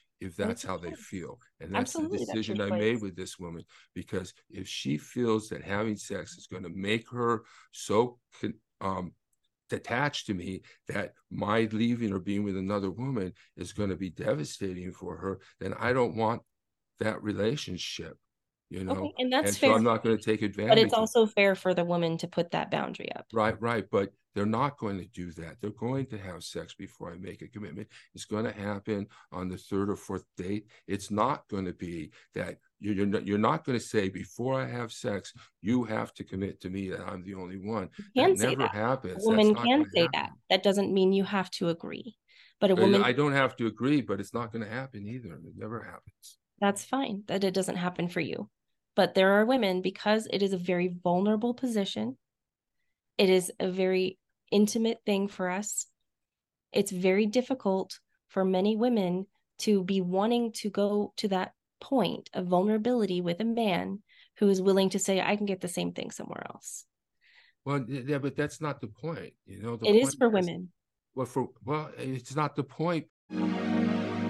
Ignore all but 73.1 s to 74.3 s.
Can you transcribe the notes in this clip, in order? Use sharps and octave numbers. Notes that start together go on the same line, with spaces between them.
G#2 F#3 A#3 D#4 G#5
F#5
E5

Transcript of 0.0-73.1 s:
if that's how they feel. And that's Absolutely, the decision that's I made with this woman. Because if she feels that having sex is going to make her so um, attached to me that my leaving or being with another woman is going to be devastating for her, then I don't want that relationship. You know, okay, and that's and fair. so I'm not going to take advantage. But it's also fair for the woman to put that boundary up. Right, right. But they're not going to do that. They're going to have sex before I make a commitment. It's going to happen on the third or fourth date. It's not going to be that you're not, you're not going to say before I have sex, you have to commit to me that I'm the only one. You can that say never that. happens. A woman can say happen. that. That doesn't mean you have to agree. But a woman I don't have to agree, but it's not going to happen either. It never happens. that's fine that it doesn't happen for you. But there are women because it is a very vulnerable position. It is a very intimate thing for us. It's very difficult for many women to be wanting to go to that point of vulnerability with a man who is willing to say, I can get the same thing somewhere else. Well, yeah, but that's not the point. You know, the It is for women. Well, for well, it's not the point.